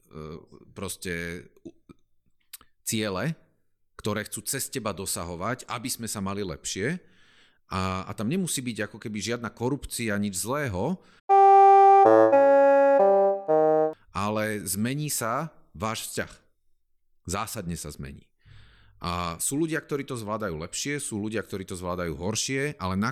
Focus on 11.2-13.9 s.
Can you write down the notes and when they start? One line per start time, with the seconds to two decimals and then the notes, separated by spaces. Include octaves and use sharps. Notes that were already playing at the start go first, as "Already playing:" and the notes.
11.30 G4
12.05 A2
12.32 C#4
12.99 G3
13.48 D#3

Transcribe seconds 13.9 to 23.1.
ale zmení sa váš vzťah. Zásadne sa zmení. A sú ľudia, ktorí to zvládajú lepšie, sú ľudia, ktorí to zvládajú horšie, ale na